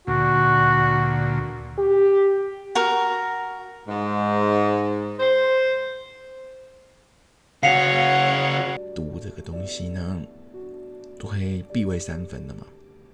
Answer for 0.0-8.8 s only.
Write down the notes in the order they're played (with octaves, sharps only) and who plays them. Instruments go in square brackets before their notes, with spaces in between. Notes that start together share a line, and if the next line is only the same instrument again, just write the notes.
[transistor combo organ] D2 A#2 [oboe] F#4
[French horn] G4
[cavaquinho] F#4 A#4
[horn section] G#2
C5
[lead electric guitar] C#3 F#4 [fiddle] C#5 F#5 [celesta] F5 [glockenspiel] C7 C#7 F7